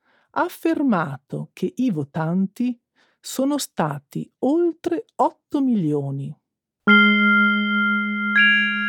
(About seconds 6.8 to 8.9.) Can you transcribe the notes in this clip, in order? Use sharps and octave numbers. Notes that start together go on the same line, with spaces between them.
G#3 F6 C7 G7
G#6 D7 F7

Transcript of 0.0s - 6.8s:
ha affermato che i votanti sono stati oltre 8 milioni,